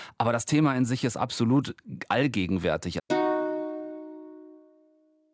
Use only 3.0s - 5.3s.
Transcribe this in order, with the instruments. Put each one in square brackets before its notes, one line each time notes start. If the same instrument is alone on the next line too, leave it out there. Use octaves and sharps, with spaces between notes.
[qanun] D#4 F#4